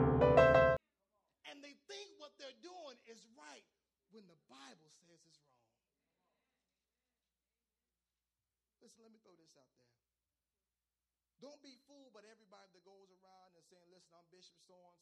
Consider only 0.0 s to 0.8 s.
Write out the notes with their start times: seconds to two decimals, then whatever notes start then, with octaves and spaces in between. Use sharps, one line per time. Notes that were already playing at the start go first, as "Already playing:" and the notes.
Already playing: E1 D2 C3
0.21 B4 D5
0.37 C5 E5
0.54 C5 E5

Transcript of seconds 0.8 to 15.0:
And they think what they're doing is right when the Bible says it's wrong. Listen, let me throw this out there. Don't be fooled by everybody that goes around and saying, listen, I'm Bishop so and